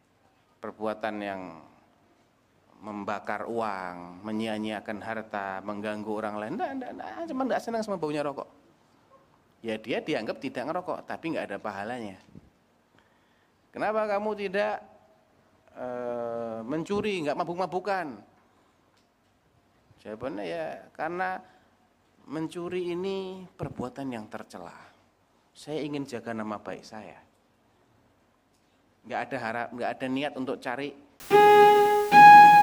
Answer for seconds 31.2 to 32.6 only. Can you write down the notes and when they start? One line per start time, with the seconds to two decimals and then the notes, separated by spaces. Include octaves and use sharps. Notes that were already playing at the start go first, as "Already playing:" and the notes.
31.30 G#4
32.12 G#5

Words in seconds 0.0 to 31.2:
Perbuatan yang membakar uang, menyia-nyiakan harta, mengganggu orang lain. Enggak, enggak, enggak, cuma enggak senang sama baunya rokok. Ya dia dianggap tidak ngerokok, tapi enggak ada pahalanya. Kenapa kamu tidak e, mencuri, nggak mabuk-mabukan? Jawabannya ya karena mencuri ini perbuatan yang tercela. Saya ingin jaga nama baik saya. Nggak ada harap, nggak ada niat untuk cari